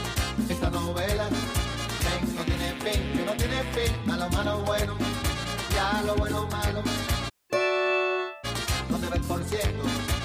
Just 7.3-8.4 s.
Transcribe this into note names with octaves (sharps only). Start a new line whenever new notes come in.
F#4 D5 E5 A5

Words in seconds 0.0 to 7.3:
esta novela, ven, no tiene fin, que no tiene fin, a lo malo bueno, y a lo bueno malo,